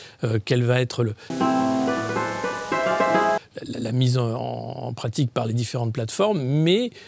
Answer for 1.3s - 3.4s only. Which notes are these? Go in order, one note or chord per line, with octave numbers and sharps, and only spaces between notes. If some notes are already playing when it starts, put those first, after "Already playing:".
Already playing: C3 E3
A3 C4 E4
A2
B3
B4 D5
A2
B4
G#3 A4 C5
G#3
B4 D5
G#3
E3 C5 E5
G#3 D5 F5
C5 E5
E3 E4 G#4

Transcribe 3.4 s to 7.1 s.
la, mise en, pratique par les différentes plateformes, mais